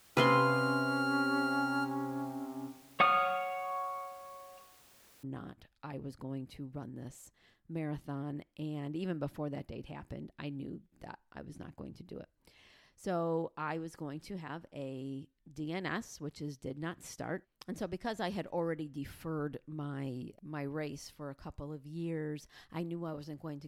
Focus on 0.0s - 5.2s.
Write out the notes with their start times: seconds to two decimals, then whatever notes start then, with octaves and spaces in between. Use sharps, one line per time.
0.17 C3 C#4 B4 F5 C6 F6
3.00 C#5 F#5 D#6 F6